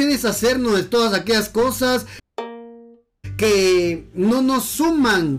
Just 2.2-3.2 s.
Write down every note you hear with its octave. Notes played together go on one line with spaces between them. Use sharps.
A#3